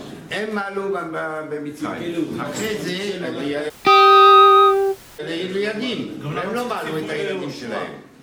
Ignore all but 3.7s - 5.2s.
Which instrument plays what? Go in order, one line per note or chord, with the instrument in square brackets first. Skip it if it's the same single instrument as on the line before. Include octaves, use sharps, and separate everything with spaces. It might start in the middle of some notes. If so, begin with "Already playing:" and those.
[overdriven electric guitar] G4 [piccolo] D#6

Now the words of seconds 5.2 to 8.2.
ילדים. הם לא מעלו את הילדים שלהם.